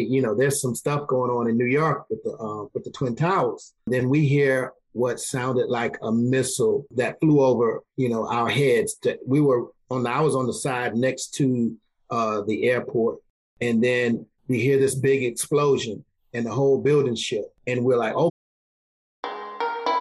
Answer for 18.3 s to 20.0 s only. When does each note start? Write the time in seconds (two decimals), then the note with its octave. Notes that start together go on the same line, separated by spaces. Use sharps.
19.24 G#3
19.60 A#4
19.86 E4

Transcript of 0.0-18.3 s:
you know, there's some stuff going on in New York with the uh, with the Twin Towers. Then we hear what sounded like a missile that flew over, you know, our heads. That we were on. I was on the side next to uh, the airport, and then we hear this big explosion and the whole building shook. And we're like, oh